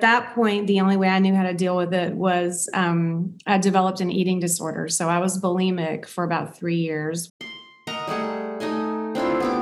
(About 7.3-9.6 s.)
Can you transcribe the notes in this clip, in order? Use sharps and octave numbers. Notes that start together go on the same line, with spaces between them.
C6
A#4 D#5 F#5 A#5
G3 A3 G#4 F#5
A3 D#4 D#5 G#5
C4 D4 E4 F4
B3 G4 D6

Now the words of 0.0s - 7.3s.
that point, the only way I knew how to deal with it was um, I developed an eating disorder. So I was bulimic for about three years,